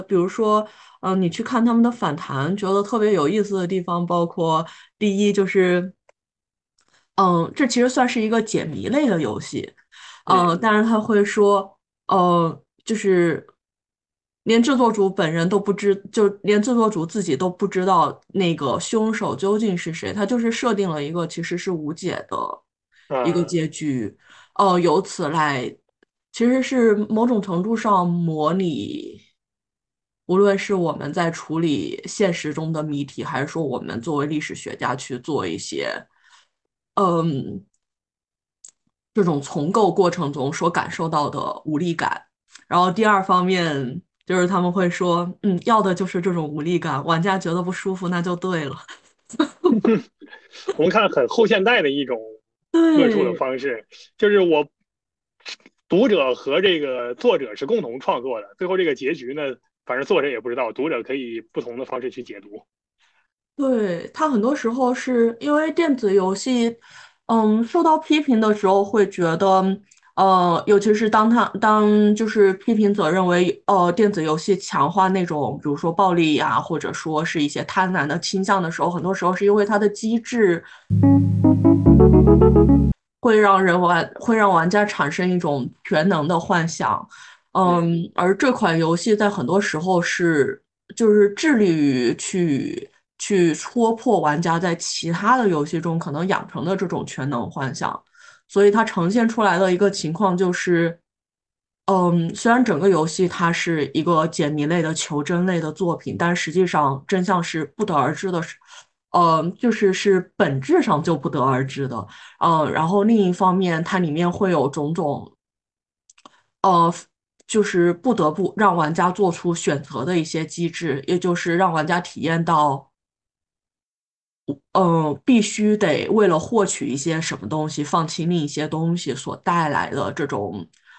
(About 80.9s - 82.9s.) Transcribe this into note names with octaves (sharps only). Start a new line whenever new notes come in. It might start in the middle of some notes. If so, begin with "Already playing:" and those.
Already playing: G#2 D#3 F#3
C#4
C4 D#4
C#4 E4
C#2 C#3 F#3 A3 C#4 E4
F#4 A4
D#4 F#4
E4 G#4
F#4 A4
E4 G#4
C#4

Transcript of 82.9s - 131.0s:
会让人玩会让玩家产生一种全能的幻想，嗯，而这款游戏在很多时候是就是致力于去。去戳破玩家在其他的游戏中可能养成的这种全能幻想，所以它呈现出来的一个情况就是，嗯，虽然整个游戏它是一个解谜类的求真类的作品，但实际上真相是不得而知的，是，呃，就是是本质上就不得而知的。嗯，然后另一方面，它里面会有种种，呃，就是不得不让玩家做出选择的一些机制，也就是让玩家体验到，嗯，必须得为了获取一些什么东西，放弃另一些东西所带来的这种。